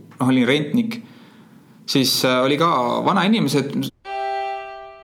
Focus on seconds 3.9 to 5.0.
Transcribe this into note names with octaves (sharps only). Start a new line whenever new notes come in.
G4 E5